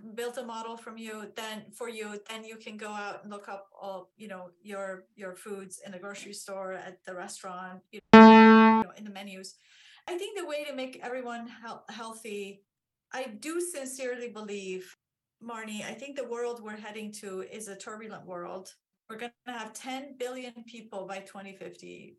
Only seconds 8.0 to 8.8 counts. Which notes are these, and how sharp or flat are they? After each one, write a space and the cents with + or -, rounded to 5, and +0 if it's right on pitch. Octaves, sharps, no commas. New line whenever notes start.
A3 +10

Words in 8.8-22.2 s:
know, in the menus. I think the way to make everyone he- healthy I do sincerely believe, Marnie, I think the world we're heading to is a turbulent world. We're going to have 10 billion people by 2050.